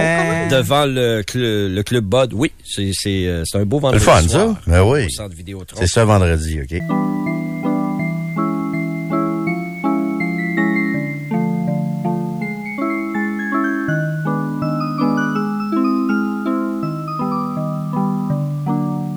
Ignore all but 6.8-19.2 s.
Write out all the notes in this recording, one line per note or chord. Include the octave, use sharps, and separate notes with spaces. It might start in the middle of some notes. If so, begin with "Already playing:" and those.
Already playing: E3 B6
G3 B3 D4
E3 C7
G3 B3 D4
E3 C7
G#3 C#4 E4
E3 C7
G#3 C#4 E4
F3 C#7
G#3 C#4 E4
F3 C7
B6
G#3 C#4 E4 A#6
C7
D3
F3 A3
D3
F3 A3
G#3 C7
C#7
C#4 E4
C7
G#3 A6
G#6
C#4 E4
G6
D#3 F#6
G#3 B3 D4
D#3 E6
D#6
G#3 B3 D4 D6
F#6
G#3 E6
E6
C4 E4
D#6
G#3 F6
C4 E4
D#3 E6
D#6
G3 B3
D6
D#3
G3 B3
D3
F#3 A#3 D4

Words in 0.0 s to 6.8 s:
Devant le, cl- le club Bud. Oui, c'est euh, c'est un beau C'est le vendredi fun, soir ça? Ben oui. C'est ça vendredi, OK?